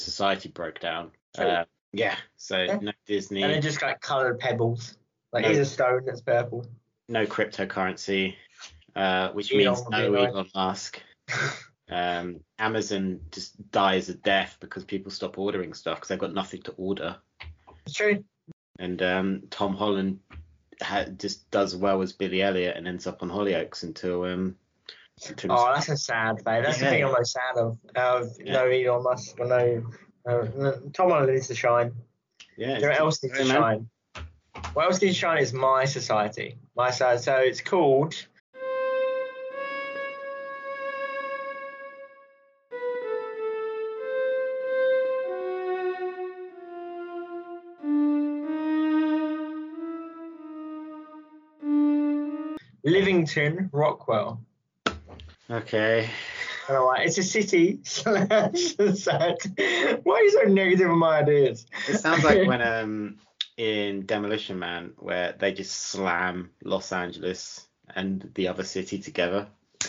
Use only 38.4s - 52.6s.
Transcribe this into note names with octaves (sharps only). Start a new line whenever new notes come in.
C5
C#5
C#5
B4
A4
A4
C5
C5
F#4
F4
D4
D#4
E4
D#4
D4
D#4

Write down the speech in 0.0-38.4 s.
society broke down. Uh, yeah, so Yeah. no Disney, and they're just like coloured pebbles. Like No. here's a stone that's purple. no cryptocurrency, uh, which means no. Elon Musk. Um, Amazon just dies a death because people stop ordering stuff because they've got nothing to order. It's true. And um, Tom Holland ha- just does well as Billy Elliot and ends up on Hollyoaks until um. until Oh, that's a sad thing. That's the Yeah. thing I'm most sad of. Of Yeah. no Elon Musk or no. Uh, no- Tom Holland needs to shine. yeah, what else needs to shine? What else needs to shine is my society. My society. So it's called